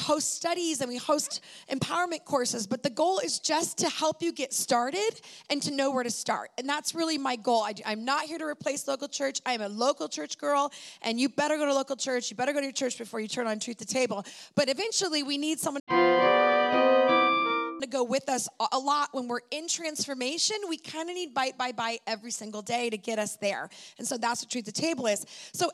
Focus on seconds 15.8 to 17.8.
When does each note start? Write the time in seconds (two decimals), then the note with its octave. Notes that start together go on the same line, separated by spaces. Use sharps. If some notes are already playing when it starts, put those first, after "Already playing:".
15.90 F3 B3 F4 B5 C6 G6
16.22 F#4 G#4 D5
16.72 C4 F4 D5 D#5
17.09 E4 D6
17.45 A#4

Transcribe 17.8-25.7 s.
to go with us a lot when we're in transformation. We kind of need bite by bite every single day to get us there. And so that's what Truth to Table is. So